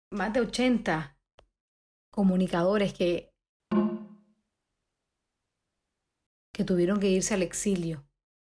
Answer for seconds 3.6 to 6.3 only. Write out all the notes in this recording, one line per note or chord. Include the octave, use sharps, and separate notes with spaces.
F3 G#3 A3 F4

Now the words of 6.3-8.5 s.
que tuvieron que irse al exilio.